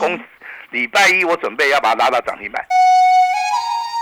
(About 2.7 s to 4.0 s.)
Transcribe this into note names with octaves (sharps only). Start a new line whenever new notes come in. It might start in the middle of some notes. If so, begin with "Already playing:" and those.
Already playing: F#5
G#5
B5
A#5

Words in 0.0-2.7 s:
恭礼拜一我准备要把它拉到涨停板。